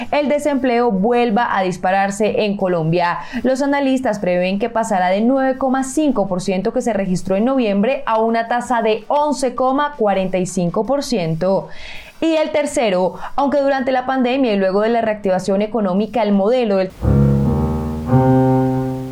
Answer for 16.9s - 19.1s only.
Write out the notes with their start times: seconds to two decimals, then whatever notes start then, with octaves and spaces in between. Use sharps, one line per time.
17.02 C#2 G#2
17.39 D#2
18.07 C3